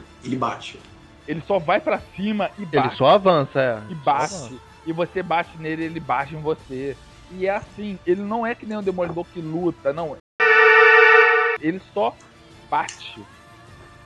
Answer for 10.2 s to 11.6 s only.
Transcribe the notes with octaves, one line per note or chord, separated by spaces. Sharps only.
A4 A#4 F#5 D6 E6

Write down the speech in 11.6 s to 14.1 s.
Ele só bate.